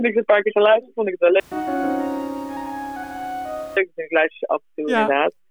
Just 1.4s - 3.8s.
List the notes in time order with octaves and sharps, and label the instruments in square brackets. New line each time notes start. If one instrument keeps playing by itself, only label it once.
[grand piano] D#4 F#4 [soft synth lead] F#5
[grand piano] C#4 F4
C4 D#4
[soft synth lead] A#5
G#5
A#5
G#5
F#5
G#5
F#5
D#5